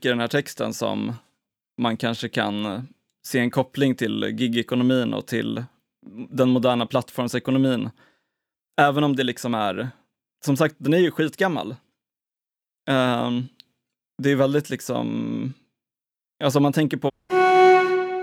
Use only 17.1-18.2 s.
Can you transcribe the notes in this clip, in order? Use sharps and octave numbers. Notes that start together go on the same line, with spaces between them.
F#4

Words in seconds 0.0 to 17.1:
i den här texten som man kanske kan se en koppling till gigekonomin och till den moderna plattformsekonomin. Även om det liksom är, som sagt, den är ju skitgammal. Um, det är väldigt liksom, alltså om man tänker på